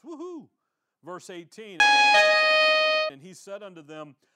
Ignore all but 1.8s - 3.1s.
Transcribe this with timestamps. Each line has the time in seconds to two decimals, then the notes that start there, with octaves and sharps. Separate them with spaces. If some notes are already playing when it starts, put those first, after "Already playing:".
Already playing: G#5
2.15 D#5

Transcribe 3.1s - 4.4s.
And he said unto them,